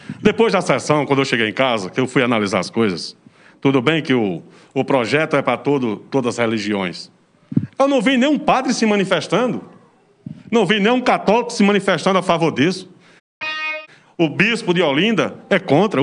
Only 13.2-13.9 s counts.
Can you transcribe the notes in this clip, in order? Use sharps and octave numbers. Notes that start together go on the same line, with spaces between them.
D#4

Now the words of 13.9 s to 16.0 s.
O bispo de Olinda é contra.